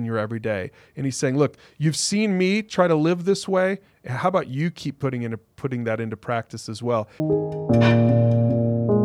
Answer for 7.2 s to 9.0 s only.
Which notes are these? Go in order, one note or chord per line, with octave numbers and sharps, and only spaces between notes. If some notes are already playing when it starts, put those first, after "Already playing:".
Already playing: D#3 D#4
G#4
A#2
A#2
A#2
G#3